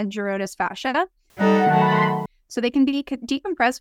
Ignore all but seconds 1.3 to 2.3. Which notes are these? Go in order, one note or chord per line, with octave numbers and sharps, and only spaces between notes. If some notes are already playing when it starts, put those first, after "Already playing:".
G3 D#4 A4 F#5
F#5
D#3 F#3 A3 A5
B5
C6
B5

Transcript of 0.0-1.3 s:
in Gerota's fascia.